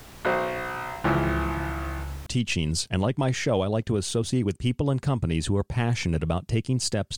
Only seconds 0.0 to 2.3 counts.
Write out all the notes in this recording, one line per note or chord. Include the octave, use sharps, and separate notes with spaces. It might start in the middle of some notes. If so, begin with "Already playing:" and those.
B1 F#4 C5
G#1 C#2 E3 F3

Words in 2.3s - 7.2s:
Teachings, and like my show, I like to associate with people and companies who are passionate about taking steps